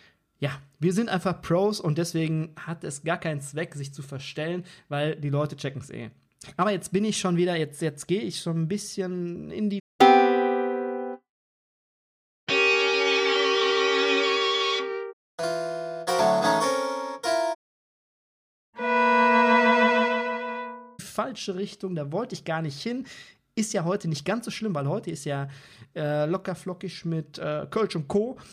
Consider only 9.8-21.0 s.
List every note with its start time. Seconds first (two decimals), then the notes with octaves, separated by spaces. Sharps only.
10.00 B3 C4 G4
12.50 C#4 G4 A#4
15.39 E3 F4
16.07 F3 F#4 A#4 C5 G5 B5
16.19 A2 D3 F#3 A3 C4
16.41 A1 D#3 G#3 A3 C#4 D#4
16.60 C4 C#4 A4 A#4 C#5
17.24 E4 F4 A#4
18.78 A#3 B4 E5